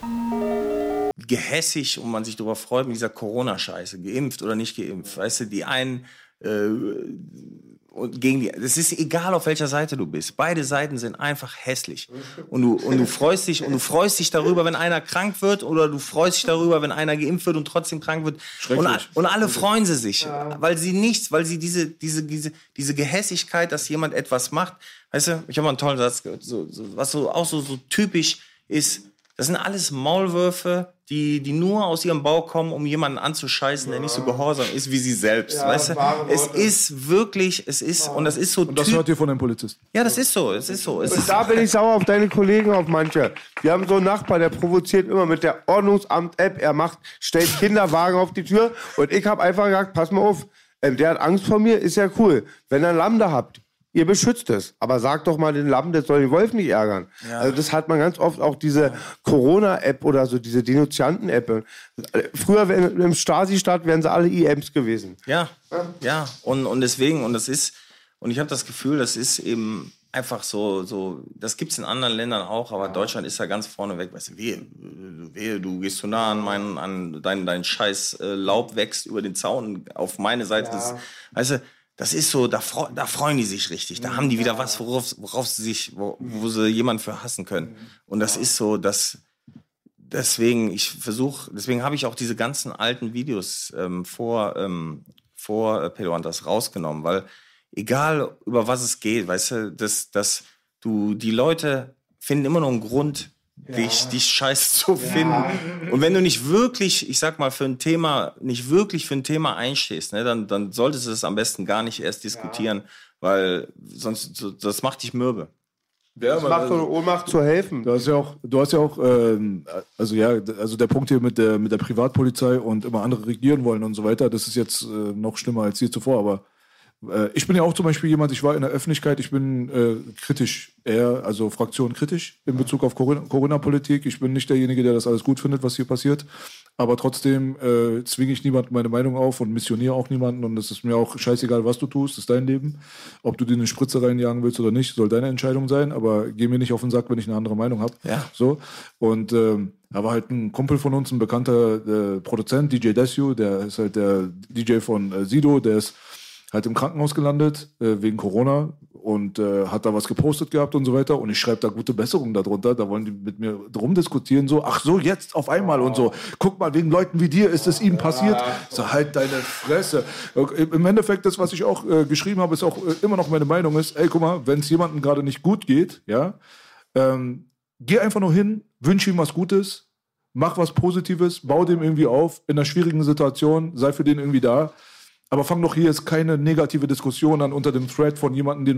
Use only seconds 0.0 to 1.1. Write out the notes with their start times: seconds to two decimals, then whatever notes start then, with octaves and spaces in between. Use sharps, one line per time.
0.03 A#3 A#5
0.18 A#3
0.32 G#4 F5
0.41 D#5
0.47 G#4 F5
0.61 D4 F5
0.70 D#5
0.76 D4 F5
0.90 G#4 F#5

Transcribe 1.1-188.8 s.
gehässig und man sich darüber freut mit dieser Corona-Scheiße. Geimpft oder nicht geimpft. Weißt du, die einen, äh, und gegen die. Es ist egal, auf welcher Seite du bist. Beide Seiten sind einfach hässlich. Und du, und du freust dich, und du freust dich darüber, wenn einer krank wird, oder du freust dich darüber, wenn einer geimpft wird und trotzdem krank wird. Und, und alle freuen sie sich, ja. weil sie nichts, weil sie diese, diese, diese, diese Gehässigkeit, dass jemand etwas macht. Weißt du, ich habe mal einen tollen Satz gehört, so, so, was so, auch so, so typisch ist, das sind alles Maulwürfe, die, die nur aus ihrem Bau kommen, um jemanden anzuscheißen, der nicht so gehorsam ist wie sie selbst. Ja, weißt du? Es ist wirklich, es ist, und das ist so. Und das hört ihr von einem Polizisten. Ja, das ist so, es ist so. Es und ist da bin ich sauer auf deine Kollegen, auf manche. Wir haben so einen Nachbar, der provoziert immer mit der Ordnungsamt-App. Er macht, stellt Kinderwagen auf die Tür und ich habe einfach gesagt, pass mal auf, ähm, der hat Angst vor mir, ist ja cool. Wenn ihr ein Lamm da habt, ihr beschützt es. Aber sagt doch mal den Lappen, der soll den Wolf nicht ärgern. Ja. Also das hat man ganz oft auch diese Corona-App oder so, diese Denunzianten-App. Früher im Stasi-Staat wären sie alle IMs gewesen. Ja, ja. Und, und deswegen, und das ist, und ich habe das Gefühl, das ist eben einfach so, so, das gibt's in anderen Ländern auch, aber Deutschland ist ja ganz vorne weg. Weißt du, wehe, wehe, du gehst zu nah an meinen, an dein, dein scheiß äh, Laub wächst über den Zaun auf meine Seite. Ja. Das, weißt du, das ist so, da, da freuen die sich richtig. Da haben die wieder was, worauf, worauf sie sich, wo, wo sie jemanden für hassen können. Und das ist so, dass deswegen, ich versuche, deswegen habe ich auch diese ganzen alten Videos ähm, vor, ähm, vor äh, Pedro Hunters rausgenommen, weil egal über was es geht, weißt du, dass, dass du, die Leute finden immer noch einen Grund, ja. dich, dich scheiße zu finden. Ja. Und wenn du nicht wirklich, ich sag mal, für ein Thema, nicht wirklich für ein Thema einstehst, ne, dann, dann solltest du das am besten gar nicht erst diskutieren, ja. weil sonst, das macht dich mürbe. Ja, das macht so eine Ohnmacht zu helfen. Du hast ja auch, du hast ja auch, ähm, also ja, also der Punkt hier mit der mit der Privatpolizei und immer andere regieren wollen und so weiter, das ist jetzt äh, noch schlimmer als hier zuvor, aber äh, ich bin ja auch zum Beispiel jemand, ich war in der Öffentlichkeit, ich bin äh, kritisch, eher, also Fraktion kritisch in Bezug auf Corona-Politik. Ich bin nicht derjenige, der das alles gut findet, was hier passiert. Aber trotzdem äh, zwinge ich niemanden meine Meinung auf und missioniere auch niemanden. Und es ist mir auch scheißegal, was du tust, das ist dein Leben. Ob du dir eine Spritze reinjagen willst oder nicht, soll deine Entscheidung sein. Aber geh mir nicht auf den Sack, wenn ich eine andere Meinung habe. Ja. So. Und ähm, da war halt ein Kumpel von uns, ein bekannter äh, Produzent, DJ Desio, der ist halt der DJ von äh, Sido, der ist halt im Krankenhaus gelandet äh, wegen Corona und äh, hat da was gepostet gehabt und so weiter und ich schreibe da gute Besserungen darunter. Da wollen die mit mir drum diskutieren so, ach so jetzt auf einmal und so. Guck mal, wegen Leuten wie dir ist es ihnen passiert. So halt deine Fresse. Im Endeffekt das, was ich auch äh, geschrieben habe, ist auch äh, immer noch meine Meinung ist. Ey, guck mal, wenn es jemandem gerade nicht gut geht, ja, ähm, geh einfach nur hin, wünsche ihm was Gutes mach was Positives, bau dem irgendwie auf, in einer schwierigen Situation, sei für den irgendwie da. Aber fang doch hier jetzt keine negative Diskussion an unter dem Thread von jemandem, den